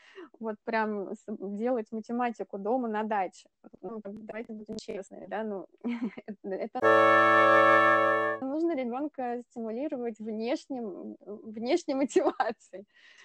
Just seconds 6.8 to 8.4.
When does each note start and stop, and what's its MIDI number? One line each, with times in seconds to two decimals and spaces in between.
6.82 8.34 45
6.82 8.34 69
6.82 8.34 73
6.82 8.34 74